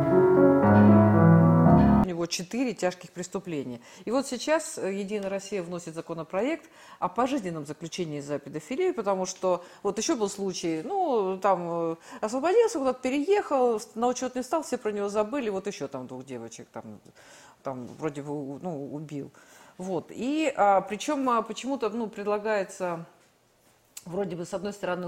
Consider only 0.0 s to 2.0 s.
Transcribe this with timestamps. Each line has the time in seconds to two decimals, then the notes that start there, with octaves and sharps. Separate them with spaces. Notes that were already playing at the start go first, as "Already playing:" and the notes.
Already playing: C#3 E4
0.11 F#3
0.37 C#4
0.63 G#2
0.88 E4
1.14 E3
1.40 B3
1.66 C#2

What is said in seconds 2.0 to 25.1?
него 4 тяжких преступления? И вот сейчас э, Единая Россия вносит законопроект о пожизненном заключении за педофилию, потому что вот еще был случай, ну, там э, освободился, куда-то переехал, на учет не стал, все про него забыли, вот еще там двух девочек там, там вроде бы ну, убил. Вот. И а, причем а, почему-то ну, предлагается вроде бы, с одной стороны,